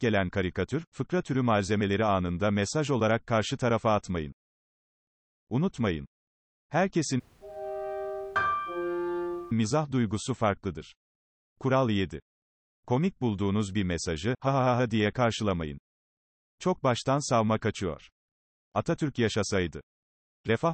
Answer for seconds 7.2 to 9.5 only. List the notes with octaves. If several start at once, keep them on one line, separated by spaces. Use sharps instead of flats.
G4 D#5
D6 G6
F3 F4